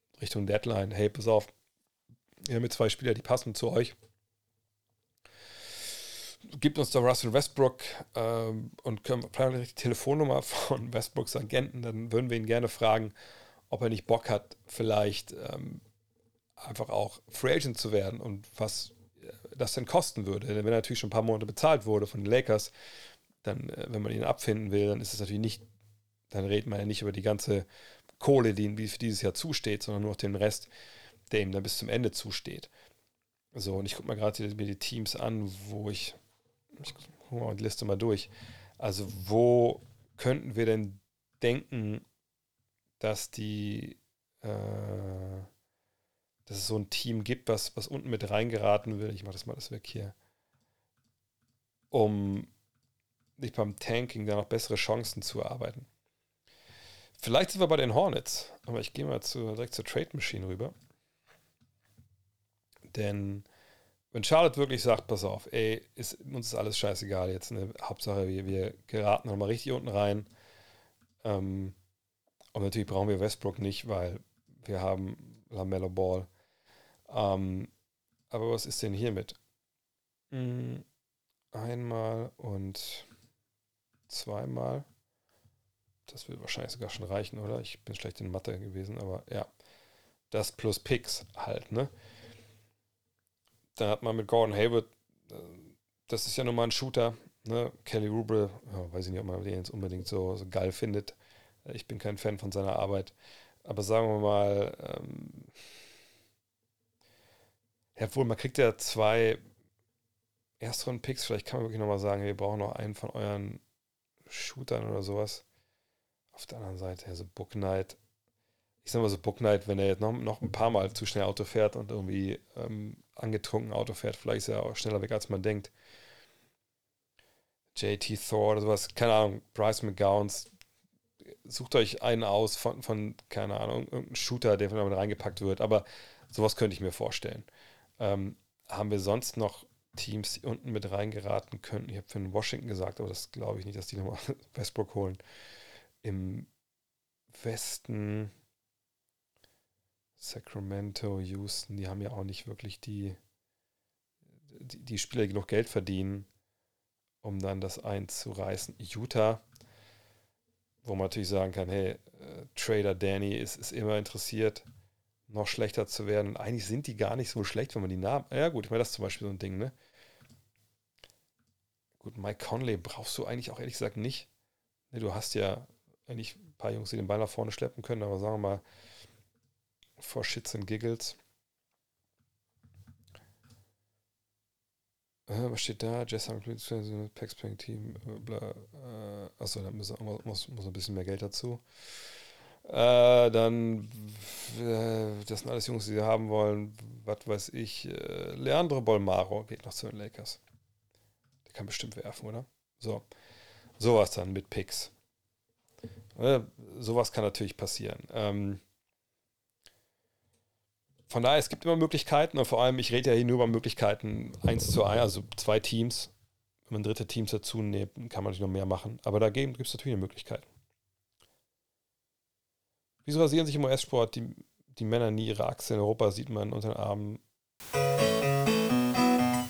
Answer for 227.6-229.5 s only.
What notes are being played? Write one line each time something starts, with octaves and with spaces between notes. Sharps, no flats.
C#3 B4
E3 A3 C#4 C#5
C#3
E3 A3 C#4
B2
F#3 B3 E4
B2
B5